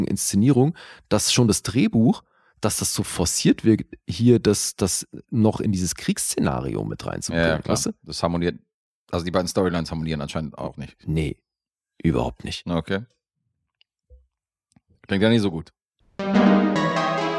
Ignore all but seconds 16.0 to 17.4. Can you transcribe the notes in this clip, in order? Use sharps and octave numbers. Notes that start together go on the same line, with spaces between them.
G3
G3 G#3 A#3 B3
D#4
E3 C#5 B5 C#6 A#6
C#5 E5 G5 G#5 C6 D#6
E4 G#4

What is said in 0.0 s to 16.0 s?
Inszenierung, dass schon das Drehbuch, dass das so forciert wird, hier das, das noch in dieses Kriegsszenario mit reinzubringen. Ja, ja, klar. weißt du? Das harmoniert, also die beiden Storylines harmonieren anscheinend auch nicht. Nee, überhaupt nicht. Okay. Klingt ja nicht so gut.